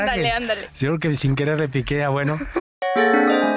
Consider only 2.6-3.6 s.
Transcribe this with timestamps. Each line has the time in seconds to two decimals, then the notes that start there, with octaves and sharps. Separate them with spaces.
2.82 C#5 F#5 A#6
2.96 A#3 G#4 A4 F#5 A6 A#6
3.13 C4 D4 B6
3.27 C5 D#5 D#6
3.42 A3 G#5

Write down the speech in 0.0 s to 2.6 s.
Ándale, ándale. Yo creo que sin querer le piqué a, bueno,